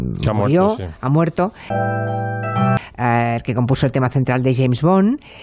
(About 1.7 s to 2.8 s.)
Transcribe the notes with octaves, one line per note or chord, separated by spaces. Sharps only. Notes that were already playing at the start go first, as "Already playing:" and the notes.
Already playing: A2 G3 B4 D5 E5 G5
G5
E5
B2 G3 G5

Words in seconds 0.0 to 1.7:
Que ha murió, muerto, sí. ha muerto,